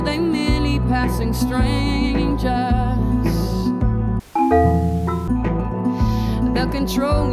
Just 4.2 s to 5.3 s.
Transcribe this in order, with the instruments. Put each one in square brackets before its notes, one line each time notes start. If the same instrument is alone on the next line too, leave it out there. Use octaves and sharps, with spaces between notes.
[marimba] C4 E4 [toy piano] G#5
[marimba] E2 [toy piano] A4 F5
[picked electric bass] A#2 E3 F3
[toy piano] F4 F#4 E6